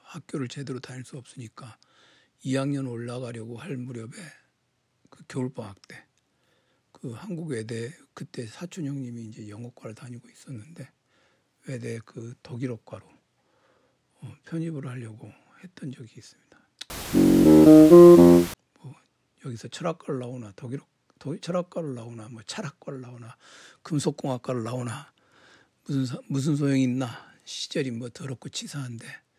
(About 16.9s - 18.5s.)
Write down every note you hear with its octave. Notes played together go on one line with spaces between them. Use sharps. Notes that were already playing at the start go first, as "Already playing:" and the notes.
F#1
D#2
D#3
F3
F2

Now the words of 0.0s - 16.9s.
학교를 제대로 다닐 수 없으니까 2학년 올라가려고 할 무렵에 그 겨울방학 때 그 한국 외대 그때 사촌 형님이 이제 영어과를 다니고 있었는데 외대 그 독일어과로 어, 편입을 하려고 했던 적이 있습니다.